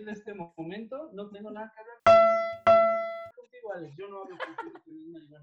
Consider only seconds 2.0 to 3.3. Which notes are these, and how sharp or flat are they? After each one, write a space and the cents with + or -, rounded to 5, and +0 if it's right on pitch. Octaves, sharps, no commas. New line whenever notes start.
E5 +30
E5 +30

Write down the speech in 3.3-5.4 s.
contigo, Alex, yo no hablo contigo,